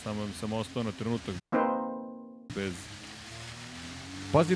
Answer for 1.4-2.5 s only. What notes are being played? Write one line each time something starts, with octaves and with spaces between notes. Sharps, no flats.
A#3 C4 D#4 B4 C5